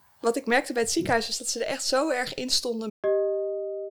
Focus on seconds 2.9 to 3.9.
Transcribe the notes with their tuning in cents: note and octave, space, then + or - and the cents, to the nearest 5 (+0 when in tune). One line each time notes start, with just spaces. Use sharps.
G4 +0 D#5 -5